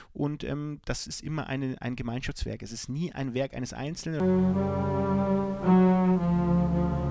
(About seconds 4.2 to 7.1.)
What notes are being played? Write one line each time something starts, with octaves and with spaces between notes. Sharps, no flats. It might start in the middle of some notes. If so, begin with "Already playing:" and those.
Already playing: F#2 C#3 F#3
G3
F#3
D2 C#3 F3
F3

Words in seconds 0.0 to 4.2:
Und ähm, das ist immer eine, ein Gemeinschaftswerk. Es ist nie ein Werk eines Einzelnen.